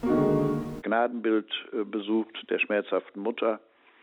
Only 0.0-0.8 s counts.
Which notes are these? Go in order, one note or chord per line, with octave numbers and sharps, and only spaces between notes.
D3 D#3 G#3 A#3 F#4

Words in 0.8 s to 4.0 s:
Gnadenbild äh, besucht der schmerzhaften Mutter